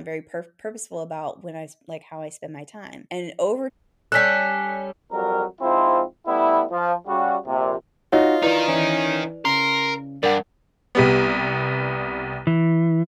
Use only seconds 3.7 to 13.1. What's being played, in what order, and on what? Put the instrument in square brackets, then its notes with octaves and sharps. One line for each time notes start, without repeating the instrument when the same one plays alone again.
[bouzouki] G3 C#4 A4 [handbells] F#6 B6
[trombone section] F2 F#3 G3 A#4
G#2 F3 C4 E4 F4 C5
G3 A3 B3 E4
F3
C#3 G3 F#4
A#1 C3
[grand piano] D#4 F#4 [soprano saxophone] F4 [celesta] C#5 D#5
[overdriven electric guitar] D#4 A#4 [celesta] E4 B4 D5 [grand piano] F7
[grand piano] E3 [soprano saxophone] C#4
[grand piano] C#3 [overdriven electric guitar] A#4 [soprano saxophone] C6
[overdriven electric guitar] G2 [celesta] A#4 F#5 [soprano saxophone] D5
[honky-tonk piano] C2 G3 B3
[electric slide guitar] E3